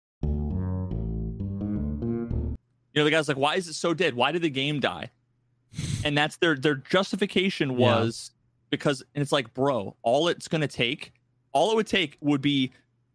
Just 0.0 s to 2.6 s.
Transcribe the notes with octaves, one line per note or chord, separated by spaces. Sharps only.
D2
F#2
A1
G2
G#2
D2
A#2
D1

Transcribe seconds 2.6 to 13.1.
You know, the guy's like, why is it so dead? Why did the game die? And that's their their justification was because, and it's like, bro, all it's gonna take, all it would take would be